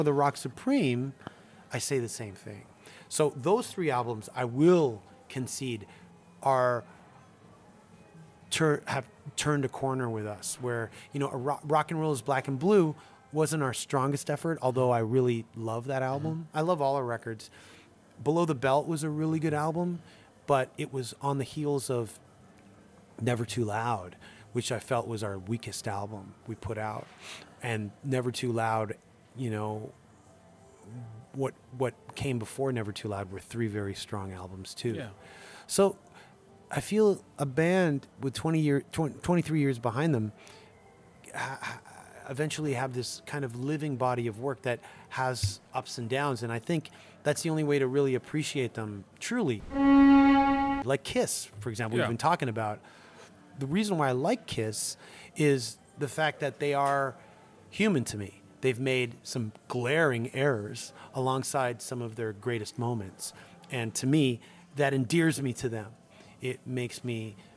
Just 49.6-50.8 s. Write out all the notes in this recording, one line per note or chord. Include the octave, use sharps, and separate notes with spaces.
C#4